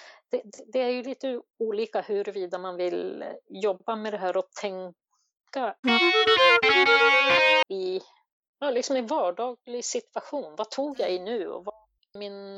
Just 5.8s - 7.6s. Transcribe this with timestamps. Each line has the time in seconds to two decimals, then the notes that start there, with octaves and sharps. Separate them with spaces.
5.84 C4
5.88 A#3 F#4
6.00 F4
6.13 A4
6.25 F#4 A4
6.37 F4 C5
6.50 A#4
6.62 C4 A4
6.70 C#4 F#4
6.86 C#4 A#4
6.99 A#4
7.12 C5
7.24 C5
7.30 F4
7.36 D#4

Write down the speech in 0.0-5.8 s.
det, det, är ju lite olika huruvida man vill jobba med det här och tänka